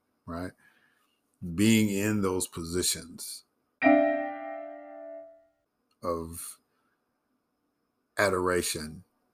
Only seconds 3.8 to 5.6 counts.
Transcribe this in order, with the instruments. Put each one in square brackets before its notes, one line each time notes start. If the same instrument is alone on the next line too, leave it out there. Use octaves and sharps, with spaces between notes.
[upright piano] D4 E5 F5 G5 A#6 D7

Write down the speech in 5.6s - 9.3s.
of adoration